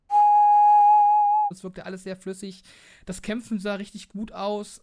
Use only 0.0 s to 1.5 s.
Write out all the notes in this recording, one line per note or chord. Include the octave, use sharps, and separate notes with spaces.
G#5